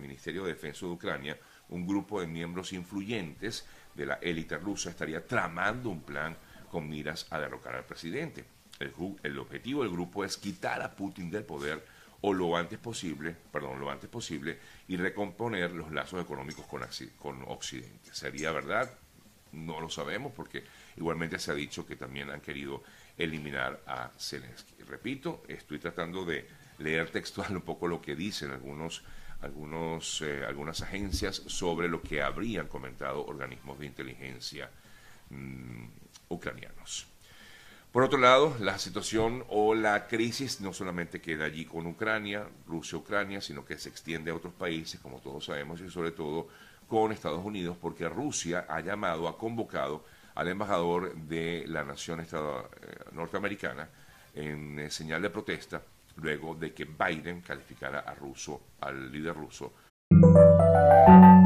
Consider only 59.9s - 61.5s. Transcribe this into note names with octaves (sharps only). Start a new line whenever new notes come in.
F#2 E3
B4
D5
E5
F#5
G5
F#2 F#3 A5
A5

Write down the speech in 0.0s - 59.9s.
Ministerio de Defensa de Ucrania, un grupo de miembros influyentes de la élite rusa estaría tramando un plan con miras a derrocar al presidente. El, objetivo del grupo es quitar a Putin del poder o lo antes posible, perdón, lo antes posible y recomponer los lazos económicos con, con Occidente. ¿Sería verdad? No lo sabemos porque igualmente se ha dicho que también han querido eliminar a Zelensky. Repito, estoy tratando de leer textual un poco lo que dicen algunos, algunos, eh, algunas agencias sobre lo que habrían comentado organismos de inteligencia mm, ucranianos. Por otro lado, la situación o la crisis no solamente queda allí con Ucrania, Rusia-Ucrania, sino que se extiende a otros países, como todos sabemos, y sobre todo con Estados Unidos, porque Rusia ha llamado, ha convocado al embajador de la nación eh, norteamericana en eh, señal de protesta, luego de que Biden calificara a ruso, al líder ruso,